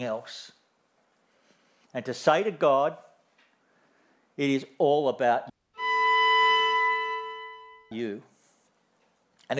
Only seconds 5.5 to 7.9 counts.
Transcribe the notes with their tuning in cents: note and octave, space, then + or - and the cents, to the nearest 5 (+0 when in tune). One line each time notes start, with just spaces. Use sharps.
A4 +0 B5 +20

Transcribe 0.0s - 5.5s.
else. And to say to God, it is all about